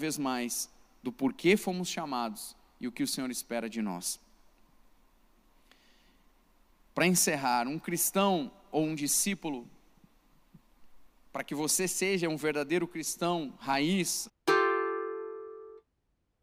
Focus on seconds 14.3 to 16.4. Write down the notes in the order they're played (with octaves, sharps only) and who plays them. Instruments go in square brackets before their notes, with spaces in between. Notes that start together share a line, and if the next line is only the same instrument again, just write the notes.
[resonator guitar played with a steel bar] F4 G4 A4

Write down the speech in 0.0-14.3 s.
vez mais do porquê fomos chamados e o que o Senhor espera de nós. Para encerrar, um cristão ou um discípulo para que você seja um verdadeiro cristão raiz,